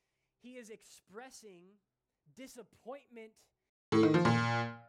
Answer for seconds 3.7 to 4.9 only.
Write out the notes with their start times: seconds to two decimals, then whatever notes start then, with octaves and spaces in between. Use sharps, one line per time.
3.92 A2
4.03 D#3
4.14 F3
4.25 A#2